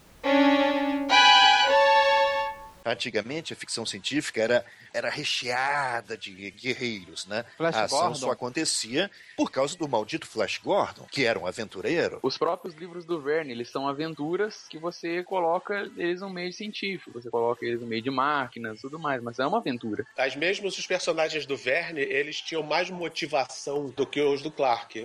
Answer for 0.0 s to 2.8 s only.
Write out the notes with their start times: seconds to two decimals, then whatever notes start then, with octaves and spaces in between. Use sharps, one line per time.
0.25 C#4 D4
1.10 G5 G#5 B5 F#6
1.68 C#5 A5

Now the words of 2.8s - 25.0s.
Antigamente a ficção científica era, era recheada de guerreiros, né? Flash a ação Gordon. só acontecia por causa do maldito Flash Gordon, que era um aventureiro. Os próprios livros do Verne, eles são aventuras que você coloca eles no meio científico, você coloca eles no meio de máquinas, tudo mais, mas é uma aventura. As mesmos os personagens do Verne, eles tinham mais motivação do que os do Clark.